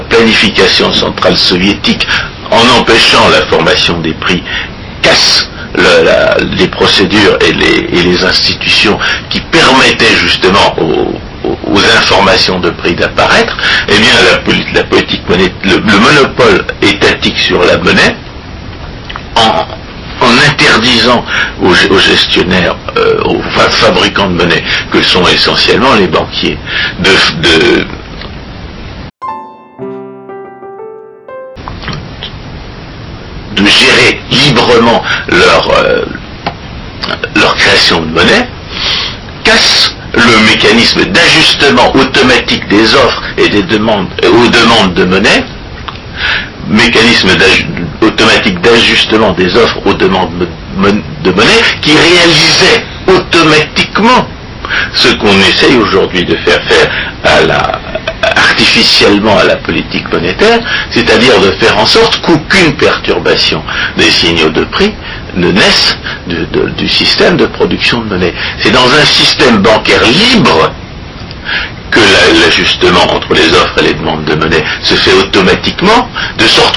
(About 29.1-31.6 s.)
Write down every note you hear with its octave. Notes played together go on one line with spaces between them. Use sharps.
C6
A5
C3 G3
G4
G4
G4
A4
C5